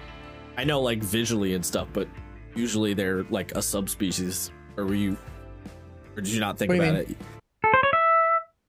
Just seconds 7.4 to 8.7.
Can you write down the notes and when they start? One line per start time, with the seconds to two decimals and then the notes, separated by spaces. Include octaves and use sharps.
7.64 A4
7.74 C5
7.83 C#5
7.93 E5